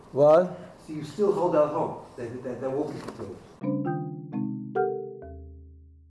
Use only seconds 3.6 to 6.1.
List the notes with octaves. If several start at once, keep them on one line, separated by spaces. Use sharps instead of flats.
C#3 G3 A3 C#4 D4 C5
D#3 F4 G5 D#6 G6
C3 G#3 C4 D#4
G4 A4 A#4 F#5 F6 G6
D#2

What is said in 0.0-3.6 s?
What? So you still hold out hope that that, that won't be fulfilled.